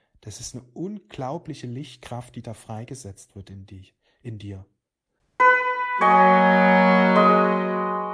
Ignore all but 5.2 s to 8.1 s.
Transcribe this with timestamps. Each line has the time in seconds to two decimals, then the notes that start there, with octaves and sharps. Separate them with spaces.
5.40 B4
6.01 F#3 A#3 C#5 D#5 G#5
7.16 G#3 D#5